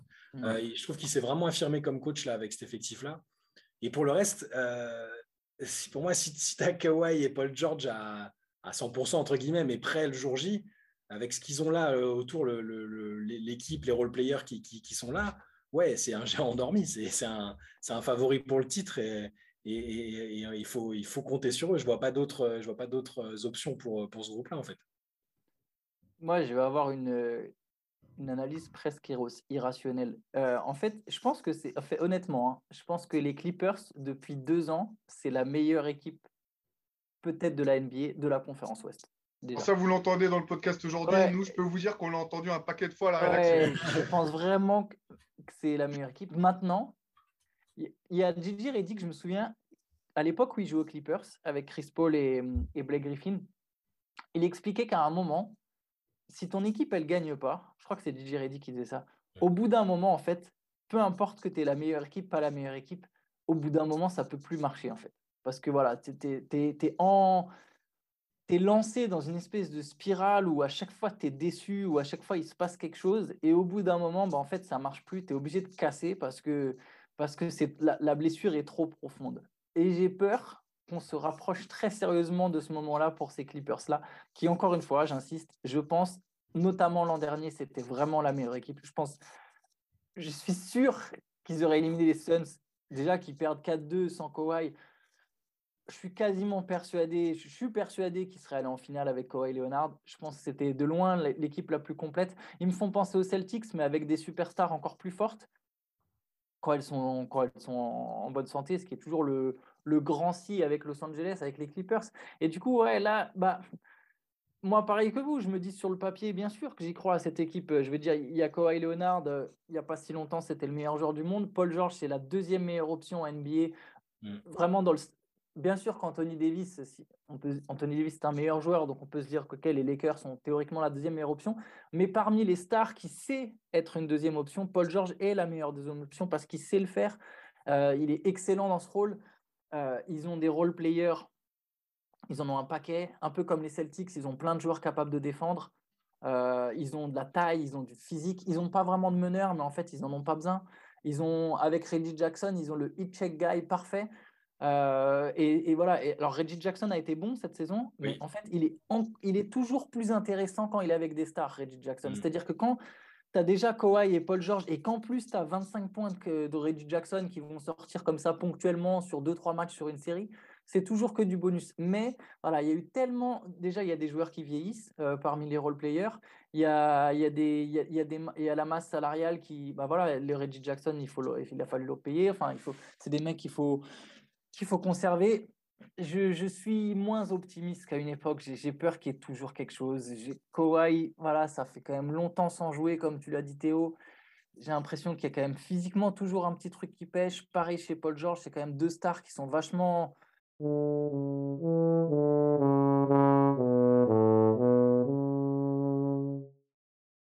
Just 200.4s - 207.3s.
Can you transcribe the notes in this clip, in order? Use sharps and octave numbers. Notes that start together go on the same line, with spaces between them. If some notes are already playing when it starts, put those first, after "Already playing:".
D3
C#3
E3
D3
C#3
C#3
B2
A2
B2
C#3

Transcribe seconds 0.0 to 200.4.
Euh, je trouve qu'il s'est vraiment affirmé comme coach là avec cet effectif-là. Et pour le reste, pour moi, si, si tu as Kawhi et Paul George à, à 100%, entre guillemets, mais prêt le jour J, avec ce qu'ils ont là euh, autour, l'équipe, les role-players qui, qui, sont là, ouais, c'est un géant endormi. C'est un, favori pour le titre et, et, il, faut, il faut compter sur eux. Je ne vois pas d'autres options pour, pour ce groupe-là, en fait. Moi, je vais avoir une, une analyse presque irrationnelle. Euh, en fait, je pense que c'est, honnêtement, hein, je pense que les Clippers, depuis deux ans, c'est la meilleure équipe peut-être de la NBA, de la conférence Ouest. Ça, vous l'entendez dans le podcast aujourd'hui. Nous, je peux vous dire qu'on l'a entendu un paquet de fois à la rédaction. je pense vraiment que c'est la meilleure équipe. Maintenant, il y a Gigi Reddick, je me souviens, à l'époque où il jouait aux Clippers avec Chris Paul et, et Blake Griffin, il expliquait qu'à un moment, si ton équipe, elle gagne pas, je crois que c'est DJ Reddy qui disait ça, au bout d'un moment, en fait, peu importe que tu es la meilleure équipe, pas la meilleure équipe, au bout d'un moment, ça peut plus marcher, en fait. Parce que voilà, tu es, en... es lancé dans une espèce de spirale où à chaque fois tu es déçu, ou à chaque fois il se passe quelque chose, et au bout d'un moment, bah, en fait, ça marche plus, tu es obligé de casser parce que, parce que la, la blessure est trop profonde. Et j'ai peur qu'on se rapproche très sérieusement de ce moment-là pour ces Clippers-là, qui, encore une fois, j'insiste, je pense, notamment l'an dernier, c'était vraiment la meilleure équipe. Je pense, je suis sûr qu'ils auraient éliminé les Suns, déjà qu'ils perdent 4-2 sans Kawhi. Je suis quasiment persuadé, je suis persuadé qu'ils seraient allés en finale avec Kawhi Leonard. Je pense que c'était de loin l'équipe la plus complète. Ils me font penser aux Celtics, mais avec des superstars encore plus fortes quand elles sont, quand elles sont en, bonne santé, ce qui est toujours le, le, grand si avec Los Angeles, avec les Clippers. Et du coup, ouais, là, bah, moi, pareil que vous, je me dis sur le papier, bien sûr que j'y crois à cette équipe. Je veux dire, il y a Kawhi Leonard, il n'y a pas si longtemps, c'était le meilleur joueur du monde. Paul George, c'est la deuxième meilleure option à NBA. Mm. Vraiment dans le, bien sûr qu'Anthony Davis, on peut, Anthony Davis est un meilleur joueur, donc on peut se dire que les Lakers sont théoriquement la deuxième meilleure option. Mais parmi les stars qui sait être une deuxième option, Paul George est la meilleure deuxième option parce qu'il sait le faire. Euh, il est excellent dans ce rôle. Euh, ils ont des role players Ils en ont un paquet, un peu comme les Celtics, ils ont plein de joueurs capables de défendre. Euh, ils ont de la taille, ils ont du physique. Ils n'ont pas vraiment de meneur, mais en fait, ils n'en ont pas besoin. Ils ont, avec Reggie Jackson, ils ont le hit check guy parfait. Euh, et, voilà. alors, Reggie Jackson a été bon cette saison, mais en fait, il est, il est toujours plus intéressant quand il est avec des stars, Reggie Jackson. Mm. C'est-à-dire que quand tu as déjà Kawhi et Paul George, et qu'en plus tu as 25 points de, Reggie Jackson qui vont sortir comme ça ponctuellement sur 2-3 matchs sur une série, c'est toujours que du bonus. Mais voilà, il y a eu tellement. Déjà, il y a des joueurs qui vieillissent euh, parmi les role-players. Il y a, il y, a y a, y a la masse salariale qui. Bah voilà, les Reggie Jackson, il, faut, il a fallu le payer. Enfin, c'est des mecs qu'il faut, qu'il faut conserver. Je, suis moins optimiste qu'à une époque. J'ai peur qu'il y ait toujours quelque chose. Kawhi, voilà, ça fait quand même longtemps sans jouer, comme tu l'as dit, Théo j'ai l'impression qu'il y a quand même physiquement toujours un petit truc qui pêche. Pareil chez Paul George, c'est quand même deux stars qui sont vachement